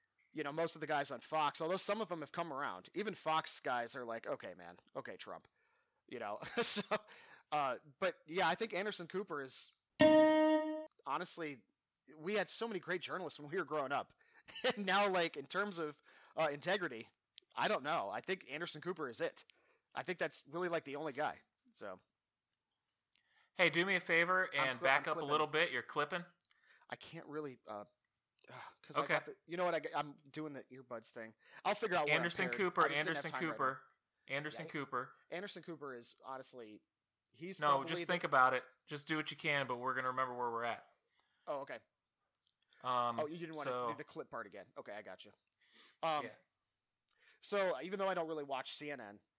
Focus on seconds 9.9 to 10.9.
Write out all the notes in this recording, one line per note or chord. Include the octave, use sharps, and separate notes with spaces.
D#4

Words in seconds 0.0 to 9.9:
you know most of the guys on Fox, although some of them have come around, even Fox guys are like, okay, man, okay, Trump, you know. so, uh, but yeah, I think Anderson Cooper is